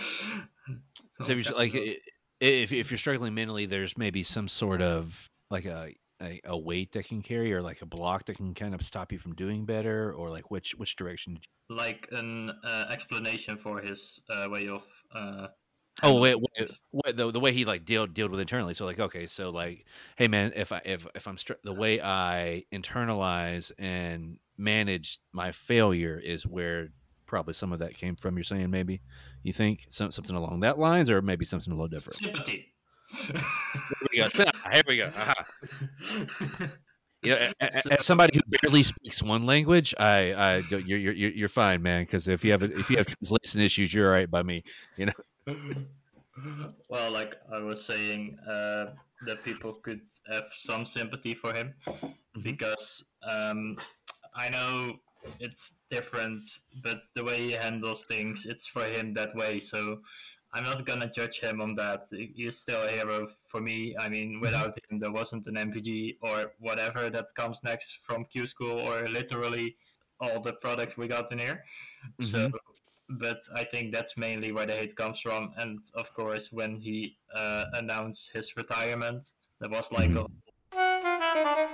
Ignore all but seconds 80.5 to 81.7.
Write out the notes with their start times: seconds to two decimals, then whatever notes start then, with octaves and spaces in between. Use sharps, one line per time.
80.75 F#4
81.04 F4
81.20 E4
81.35 D#4
81.44 D4
81.55 D#4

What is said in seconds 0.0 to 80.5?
So if you're like if if you're struggling mentally, there's maybe some sort of like a, a a weight that can carry or like a block that can kind of stop you from doing better or like which which direction did you like an uh, explanation for his uh, way of. Uh, Oh wait, wait, wait, the, the way he like dealt dealt with internally. So like, okay, so like, hey man, if I if if I'm str- the way I internalize and manage my failure is where probably some of that came from. You're saying maybe you think some, something along that lines, or maybe something a little different. Sympathy. Here we go. Here we go. Aha. You know, a- a- as somebody who barely speaks one language, I, I don't- you're, you're, you're fine, man. Because if you have if you have translation issues, you're all right by me. You know. Well, like I was saying, uh, that people could have some sympathy for him because um, I know it's different, but the way he handles things, it's for him that way. So I'm not gonna judge him on that. He's still a hero for me. I mean, mm-hmm. without him, there wasn't an MVG or whatever that comes next from Q School or literally all the products we got in here. Mm-hmm. So, but I think that's mainly where the hate comes from. And of course, when he uh, announced his retirement, there was like mm-hmm.